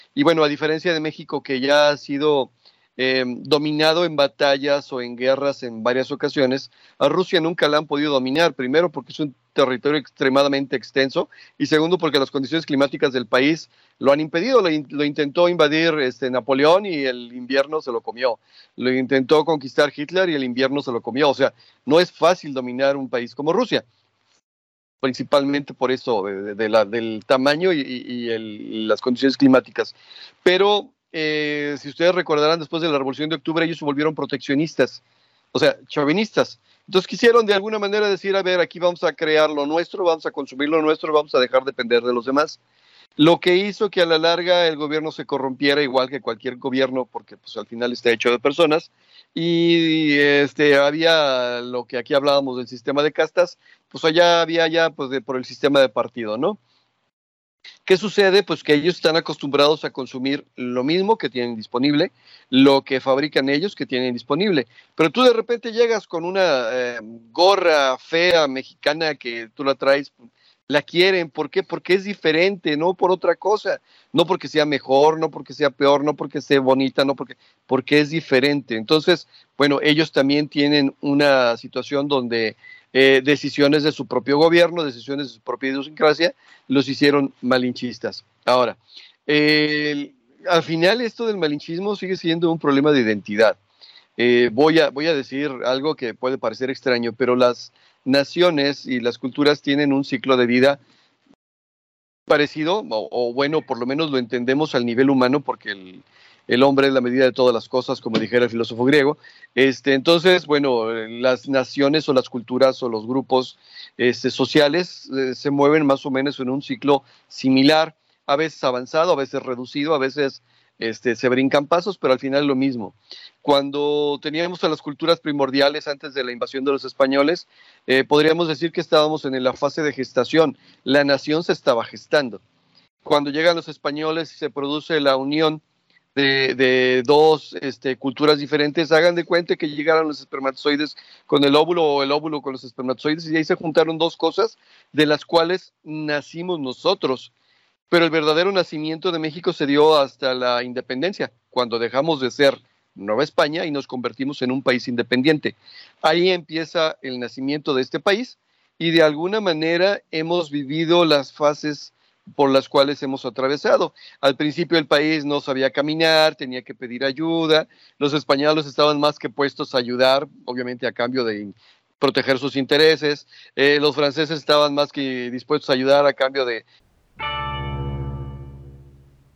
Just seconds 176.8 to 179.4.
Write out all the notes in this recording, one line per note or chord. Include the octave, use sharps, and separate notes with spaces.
C#2 B2 A4 D5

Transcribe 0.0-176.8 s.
Y bueno, a diferencia de México, que ya ha sido eh, dominado en batallas o en guerras en varias ocasiones. A Rusia nunca la han podido dominar, primero porque es un territorio extremadamente extenso y segundo porque las condiciones climáticas del país lo han impedido. Lo, lo, intentó invadir este, Napoleón y el invierno se lo comió. Lo intentó conquistar Hitler y el invierno se lo comió. O sea, no es fácil dominar un país como Rusia principalmente por eso, de, de la, del tamaño y, el, las condiciones climáticas. Pero eh, si ustedes recordarán, después de la Revolución de Octubre, ellos se volvieron proteccionistas, o sea, chauvinistas. Entonces quisieron de alguna manera decir, a ver, aquí vamos a crear lo nuestro, vamos a consumir lo nuestro, vamos a dejar depender de los demás. Lo que hizo que a la larga el gobierno se corrompiera igual que cualquier gobierno, porque pues al final está hecho de personas, y este había lo que aquí hablábamos del sistema de castas, pues allá había ya pues por el sistema de partido, ¿no? ¿Qué sucede? Pues que ellos están acostumbrados a consumir lo mismo que tienen disponible, lo que fabrican ellos que tienen disponible. Pero tú de repente llegas con una eh, gorra fea mexicana que tú la traes, la quieren. ¿Por qué? Porque es diferente, no por otra cosa. No porque sea mejor, no porque sea peor, no porque sea bonita, no porque, porque es diferente. Entonces, bueno, ellos también tienen una situación donde eh, decisiones de su propio gobierno, decisiones de su propia idiosincrasia, los hicieron malinchistas. Ahora, al final esto del malinchismo sigue siendo un problema de identidad. Eh, voy, a, voy a decir algo que puede parecer extraño, pero las naciones y las culturas tienen un ciclo de vida parecido, o, bueno, por lo menos lo entendemos al nivel humano, porque el, el hombre es la medida de todas las cosas, como dijera el filósofo griego. Este, entonces, bueno, las naciones o las culturas o los grupos este, sociales eh, se mueven más o menos en un ciclo similar, a veces avanzado, a veces reducido, a veces este, se brincan pasos, pero al final lo mismo. Cuando teníamos a las culturas primordiales antes de la invasión de los españoles, eh, podríamos decir que estábamos en la fase de gestación. La nación se estaba gestando. Cuando llegan los españoles y se produce la unión de, dos este, culturas diferentes, hagan de cuenta que llegaron los espermatozoides con el óvulo o el óvulo con los espermatozoides y ahí se juntaron dos cosas de las cuales nacimos nosotros. Pero el verdadero nacimiento de México se dio hasta la independencia, cuando dejamos de ser Nueva España y nos convertimos en un país independiente. Ahí empieza el nacimiento de este país y de alguna manera hemos vivido las fases por las cuales hemos atravesado. Al principio el país no sabía caminar, tenía que pedir ayuda, los españoles estaban más que puestos a ayudar, obviamente a cambio de proteger sus intereses, eh, los franceses estaban más que dispuestos a ayudar a cambio de